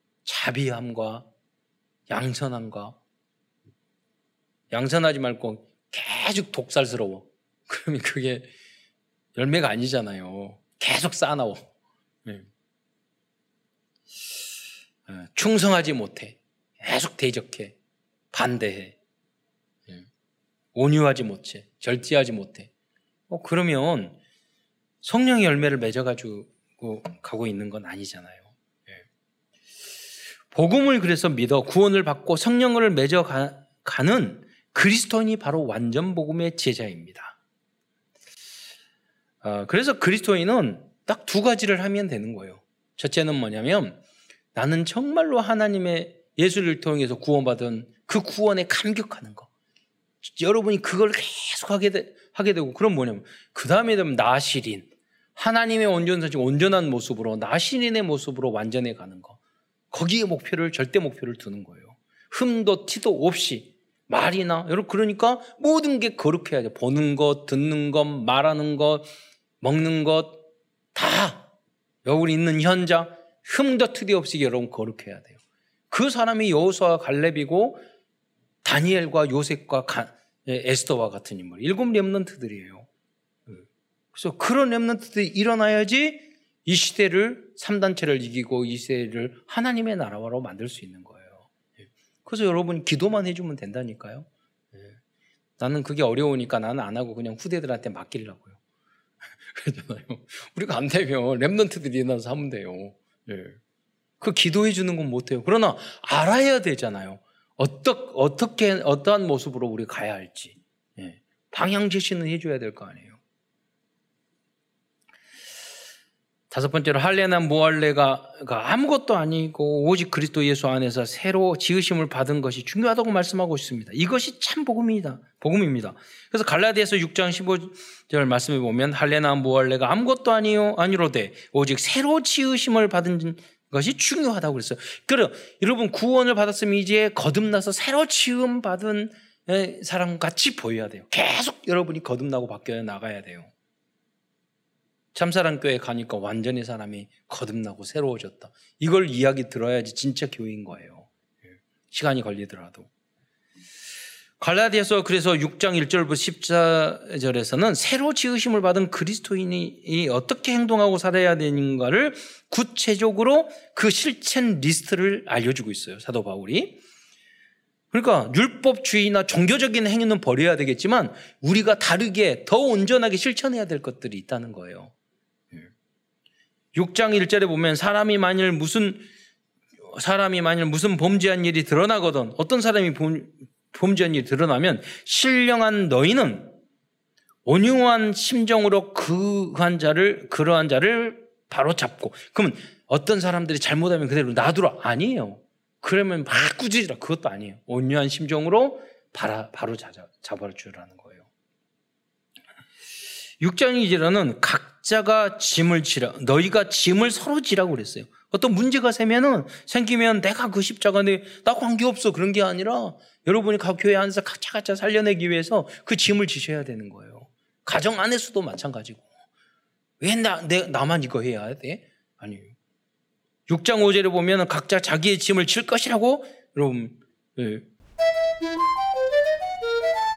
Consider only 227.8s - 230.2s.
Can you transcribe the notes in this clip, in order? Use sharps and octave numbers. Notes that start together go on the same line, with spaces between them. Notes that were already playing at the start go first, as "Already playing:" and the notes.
E5
E5
E4
C6
G5
C5
D5
D#5
F#5
A#4
E5
A5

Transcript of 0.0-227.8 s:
자비함과 양선함과 양선하지 말고 계속 독살스러워. 그러면 그게 열매가 아니잖아요. 계속 쌓아나오. 네. 어, 충성하지 못해. 계속 대적해. 반대해. 네. 온유하지 못해. 절제하지 못해. 어, 그러면 성령의 열매를 맺어가지고 가고 있는 건 아니잖아요. 네. 복음을 그래서 믿어 구원을 받고 성령을 맺어가는 그리스도인이 바로 완전 복음의 제자입니다. 어, 그래서 그리스도인은 딱두 가지를 하면 되는 거예요. 첫째는 뭐냐면 나는 정말로 하나님의 예수를 통해서 구원받은 그 구원에 감격하는 거. 여러분이 그걸 계속 하게, 되, 하게 되고, 그럼 뭐냐면, 그 다음에 되면 나시린. 하나님의 온전사지 온전한 모습으로, 나시린의 모습으로 완전해 가는 거. 거기에 목표를, 절대 목표를 두는 거예요. 흠도 티도 없이 말이나 여러분 그러니까 모든 게 거룩해야 돼. 보는 것, 듣는 것, 말하는 것, 먹는 것다 여기 있는 현장 흠도 투디 없이 여러분 거룩해야 돼요. 그 사람이 여호수아 갈렙이고 다니엘과 요셉과 예, 에스더와 같은 인물 일곱 렘넌트들이에요. 예. 그래서 그런 렘넌트들이 일어나야지 이 시대를 3단체를 이기고 이 시대를 하나님의 나라로 만들 수 있는 거예요. 예. 그래서 여러분 기도만 해주면 된다니까요. 나는 그게 어려우니까 나는 안 하고 그냥 후대들한테 맡기려고요. 그러잖아요. 우리가 안 되면 랩런트들이 일어나서 하면 돼요. 예. 그 기도해 주는 건 못해요. 그러나 알아야 되잖아요. 어떠, 어떻게, 어떠한 모습으로 우리 가야 할지. 예. 방향 제시는 해줘야 될거 아니에요. 다섯 번째로 할례나 무할례가 아무것도 아니고 오직 그리스도 예수 안에서 새로 지으심을 받은 것이 중요하다고 말씀하고 있습니다. 이것이 참 복음입니다. 복음입니다. 그래서 갈라디아서 6장 15절 말씀에 보면 할례나 무할례가 아무것도 아니요 아니로되 오직 새로 지으심을 받은 것이 중요하다고 그랬어요. 그래 여러분 구원을 받았으면 이제 거듭나서 새로 지음 받은 사람 같이 보여야 돼요. 계속 여러분이 거듭나고 바뀌어 나가야 돼요. 참사랑 교회 가니까 완전히 사람이 거듭나고 새로워졌다. 이걸 이야기 들어야지 진짜 교회인 거예요. 예. 시간이 걸리더라도. 갈라디아서 그래서 6장 1절부터 14절에서는 새로 지으심을 받은 그리스도인이 어떻게 행동하고 살아야 되는가를 구체적으로 그 실천 리스트를 알려주고 있어요. 사도 바울이. 그러니까 율법주의나 종교적인 행위는 버려야 되겠지만 우리가 다르게 더 온전하게 실천해야 될 것들이 있다는 거예요. 6장 1절에 보면 사람이 만일 무슨 사람이 만일 무슨 범죄한 일이 드러나거든 어떤 사람이 범죄한 일이 드러나면 신령한 너희는 온유한 심정으로 그한 자를 그러한 자를 바로 잡고 그러면 어떤 사람들이 잘못하면 그대로 놔두라 아니에요. 그러면 막 꾸짖으라 그것도 아니에요. 온유한 심정으로 바로, 바로 잡아주라는 거예요. 6장 2절에는 각자가 짐을 지라 너희가 짐을 서로 지라고 그랬어요. 어떤 문제가 생면은 생기면 내가 그 십자가에 나 관계없어 그런 게 아니라 여러분이 각 교회 안에서 각자 각자 살려내기 위해서 그 짐을 지셔야 되는 거예요. 가정 안에서도 마찬가지고 왜 나, 내, 나만 이거 해야 돼? 아니에요. 6장 5절에 보면 각자 자기의 짐을 질 것이라고 여러분 예,